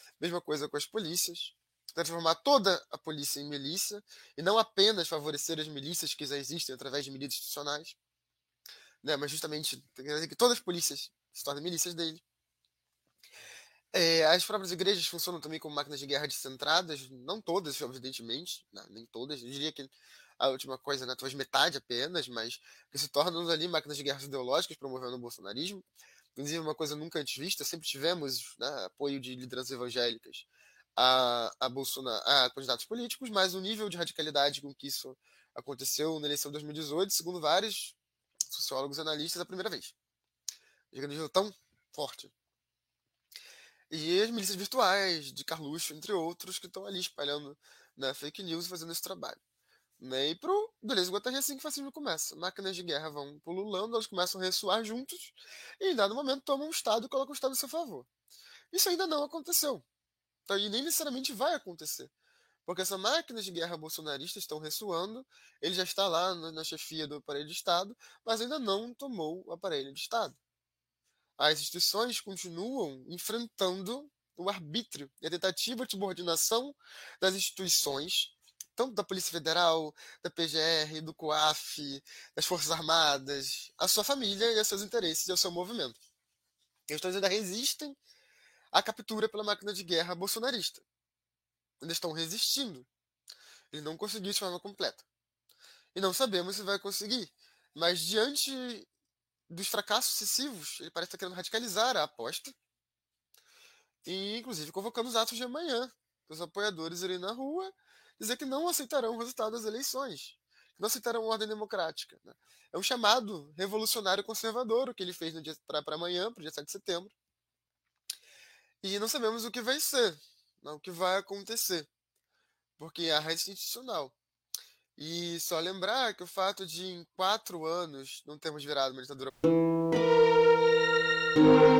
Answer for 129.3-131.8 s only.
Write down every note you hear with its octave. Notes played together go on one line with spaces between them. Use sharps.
E3
A#4 B4 B5 D6
F6 A#6
D#3 C4 A#4 C#5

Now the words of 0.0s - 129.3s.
Mesma coisa com as polícias. Transformar toda a polícia em milícia e não apenas favorecer as milícias que já existem através de medidas institucionais, né, mas justamente que todas as polícias se tornem milícias dele. É, as próprias igrejas funcionam também como máquinas de guerra descentradas, não todas, evidentemente, não, nem todas. Eu diria que a última coisa, né, talvez metade apenas, mas que se tornam ali máquinas de guerra ideológicas promovendo o bolsonarismo. Inclusive, uma coisa nunca antes vista, sempre tivemos né, apoio de lideranças evangélicas a, a, a candidatos políticos, mas o nível de radicalidade com que isso aconteceu na eleição de 2018, segundo vários sociólogos e analistas, é a primeira vez. Um nível tão forte. E as milícias virtuais de Carluxo, entre outros, que estão ali espalhando né, fake news e fazendo esse trabalho. Né? E pro Beleza Guattari é assim que o fascismo começa. Máquinas de guerra vão pululando, elas começam a ressoar juntos, e em dado momento tomam um Estado e colocam o Estado a seu favor. Isso ainda não aconteceu. Então, e nem necessariamente vai acontecer. Porque essas máquinas de guerra bolsonaristas estão ressoando, ele já está lá na chefia do aparelho de Estado, mas ainda não tomou o aparelho de Estado. As instituições continuam enfrentando o arbítrio e a tentativa de subordinação das instituições tanto da Polícia Federal, da PGR, do COAF, das Forças Armadas, a sua família e a seus interesses e ao seu movimento. Eles ainda resistem à captura pela máquina de guerra bolsonarista. Eles estão resistindo. Ele não conseguiu de forma completa. E não sabemos se vai conseguir. Mas diante dos fracassos sucessivos, ele parece estar querendo radicalizar a aposta. E, inclusive, convocando os atos de amanhã. Os apoiadores irem na rua dizer que não aceitarão o resultado das eleições, que não aceitarão a ordem democrática. Né? É um chamado revolucionário conservador o que ele fez para amanhã, para o dia 7 de setembro. E não sabemos o que vai ser, não, né? o que vai acontecer, porque a rede institucional. E só lembrar que o fato de em quatro anos não termos virado uma ditadura